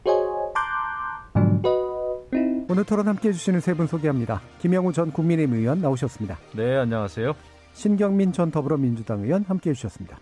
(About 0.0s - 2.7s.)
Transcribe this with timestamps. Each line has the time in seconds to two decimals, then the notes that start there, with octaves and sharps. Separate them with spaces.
0.06 F#4 G#4 C5 C#5 D#5 G#5
0.55 A5 A#5 C6 D6 F#6 G6
1.35 G#2 B2 D3 F3 F#3 D4
1.64 F#4 B4 D#5
2.33 C4 D#4 E4